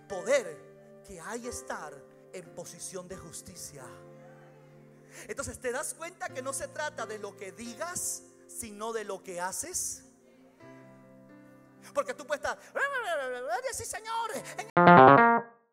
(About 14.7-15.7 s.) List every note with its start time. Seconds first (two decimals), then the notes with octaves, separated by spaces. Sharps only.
14.77 F3
14.87 F3
14.97 C3
15.07 C#3
15.18 A#3